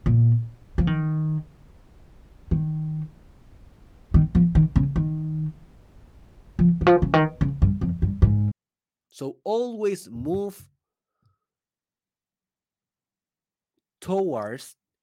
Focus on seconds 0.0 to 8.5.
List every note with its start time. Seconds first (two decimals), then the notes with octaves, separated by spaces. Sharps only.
0.06 A#2
0.78 F3
0.87 D#3
2.51 D#3
4.14 D#3
4.35 F3
4.55 D#3
4.76 C#3
4.96 D#3
6.59 F3
6.81 D#3
6.87 F3
7.02 C#3
7.14 D#3
7.41 C#3
7.62 G2
7.81 F2
8.02 G2
8.22 G#2